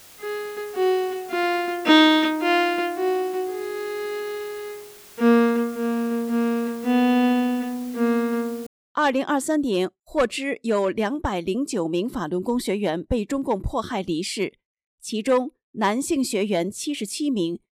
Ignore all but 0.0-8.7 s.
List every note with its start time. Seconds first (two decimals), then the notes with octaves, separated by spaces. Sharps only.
0.20 G#4
0.75 F#4
1.30 F4
1.86 D#4
2.41 F4
2.97 F#4
3.52 G#4
5.19 A#3
5.74 A#3
6.28 A#3
6.84 B3
7.95 A#3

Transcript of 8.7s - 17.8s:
二零二三年获知有两百零九名法轮功学员被中共迫害离世，其中男性学员七十七名。